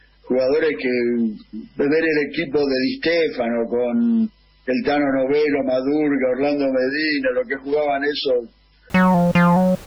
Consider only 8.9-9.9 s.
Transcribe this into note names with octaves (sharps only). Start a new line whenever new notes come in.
F#3
F3
F3
F#3